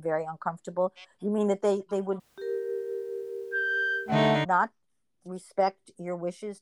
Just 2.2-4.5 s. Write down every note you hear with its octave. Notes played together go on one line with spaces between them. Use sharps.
G4 A#4
G6
D3 A3 D4 D#4 F#5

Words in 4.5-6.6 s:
not respect your wishes